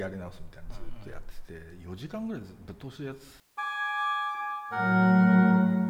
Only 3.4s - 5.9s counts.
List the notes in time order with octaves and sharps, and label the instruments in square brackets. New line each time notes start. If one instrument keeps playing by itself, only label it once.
[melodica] G#5 D6
[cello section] A2 F#3 [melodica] A#4 F#5